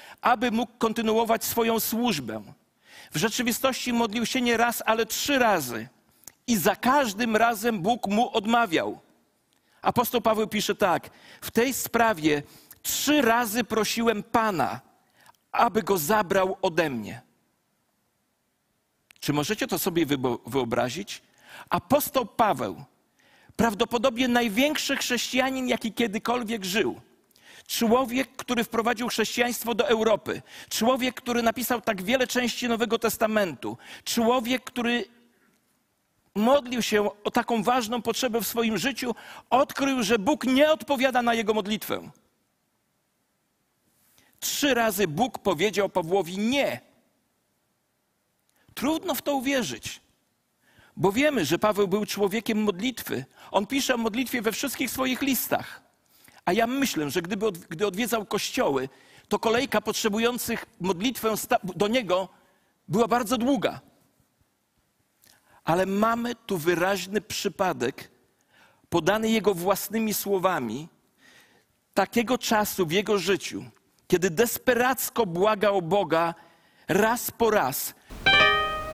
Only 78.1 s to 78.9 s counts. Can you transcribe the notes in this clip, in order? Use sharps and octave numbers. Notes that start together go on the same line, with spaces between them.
G5
D5
D#5